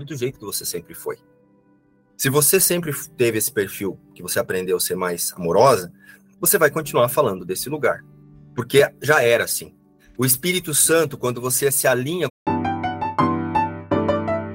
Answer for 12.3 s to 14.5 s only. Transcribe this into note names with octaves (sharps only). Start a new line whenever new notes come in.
G2 E3 B3 A5
G5
F#5
A5
G2 E3 B3 C6
A5
G2 E3 A3 D5
D5
E5